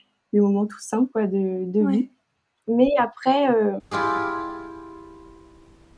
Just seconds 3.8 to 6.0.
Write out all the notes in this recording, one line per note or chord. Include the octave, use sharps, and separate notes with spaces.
E4 F4 G4 G#4